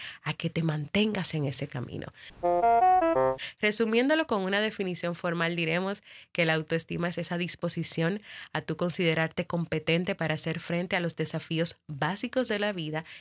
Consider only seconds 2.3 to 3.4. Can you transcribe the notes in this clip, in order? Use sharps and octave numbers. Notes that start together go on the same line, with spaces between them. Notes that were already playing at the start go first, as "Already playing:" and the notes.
F3
A#3
F#4
E4
C3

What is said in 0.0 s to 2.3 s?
a que te mantengas en ese camino.